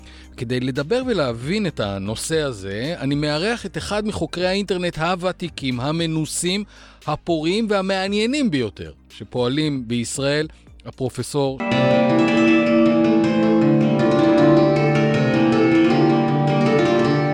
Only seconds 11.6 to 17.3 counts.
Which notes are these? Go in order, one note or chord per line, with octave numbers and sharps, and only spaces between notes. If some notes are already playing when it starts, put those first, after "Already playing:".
Already playing: G3 A#3 E5
C3 D5
G3 A#3
E3
E5
A#3 D5
E5
E3 D5
A#3
E3
A3
E3 C5
A3
D3
G3 A#3
D3 F4
D4
G3 A#3 E4
D3 F4
A3 G4
D3 A4
A3 A#4
C3 A#4
E3 A#3
C3 A4
E3 A#3
F4
D3 G4
G3 A#3
D3
G3 A#3
A#4
D3 A4
F4
G3 A#3 G4
A4
D3 G4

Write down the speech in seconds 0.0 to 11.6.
כדי לדבר ולהבין את הנושא הזה, אני מארח את אחד מחוקרי האינטרנט הוותיקים, המנוסים, הפוריים והמעניינים ביותר שפועלים בישראל הפרופסור